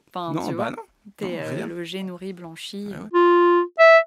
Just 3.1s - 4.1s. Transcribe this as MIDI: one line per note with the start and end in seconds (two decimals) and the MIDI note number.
3.13 3.62 65
3.79 3.98 76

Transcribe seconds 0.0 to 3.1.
Enfin, non, tu bah vois, non, t'es non, euh, logé, nourri, blanchi. Ah ouais.